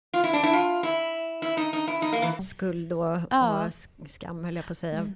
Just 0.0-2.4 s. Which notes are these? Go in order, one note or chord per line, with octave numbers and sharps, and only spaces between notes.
F4
E4
D4
E4
F4
E4
E4
D#4
D#4
E4
D#4
A#3
E3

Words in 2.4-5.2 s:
skuld och, Ja. och sk- skam, höll jag på att säga.